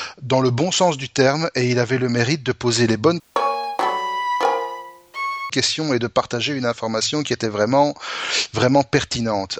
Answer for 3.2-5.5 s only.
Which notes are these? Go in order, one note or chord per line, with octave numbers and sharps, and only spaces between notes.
A#3 C#5 G#5
F#3 G3 A4 B5
F3 A#4 G#5
C#6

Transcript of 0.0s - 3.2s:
dans le bon sens du terme et il avait le mérite de poser les bonnes